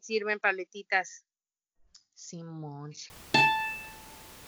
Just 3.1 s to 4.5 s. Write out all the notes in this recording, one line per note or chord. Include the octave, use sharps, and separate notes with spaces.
A5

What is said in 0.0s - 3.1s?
sirven paletitas. Simón.